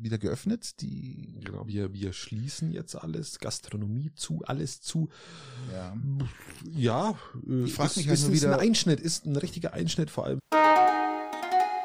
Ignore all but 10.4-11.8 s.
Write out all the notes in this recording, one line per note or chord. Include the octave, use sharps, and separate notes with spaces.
D#4 A#4
G#4
F#4
G#4
D#4
F4
F#4
G#4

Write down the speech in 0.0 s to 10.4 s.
wieder geöffnet. Die genau, wir, wir schließen jetzt alles, Gastronomie zu, alles zu. Ja, ja ich frage mich halt ist, ist wieder, ein Einschnitt, ist ein richtiger Einschnitt, vor allem